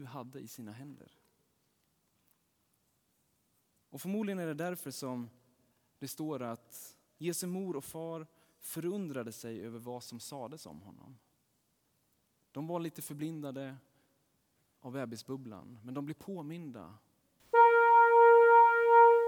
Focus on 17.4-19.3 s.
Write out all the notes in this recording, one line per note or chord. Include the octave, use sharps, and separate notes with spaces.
A#4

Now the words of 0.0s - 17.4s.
hade i sina händer. Och förmodligen är det därför som det står att Jesu mor och far förundrade sig över vad som sades om honom. De var lite förblindade av bebisbubblan, men de blev påminda